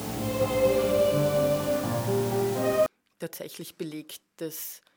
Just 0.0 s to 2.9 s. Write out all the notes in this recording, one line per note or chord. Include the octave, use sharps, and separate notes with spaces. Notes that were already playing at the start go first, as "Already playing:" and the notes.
Already playing: A#1 A2 A3
A2 C5
A#1
G3 D5
G2
D3 D5
C4
D4
A#2
G3
G4
C4 D#5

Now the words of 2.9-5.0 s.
tatsächlich belegtes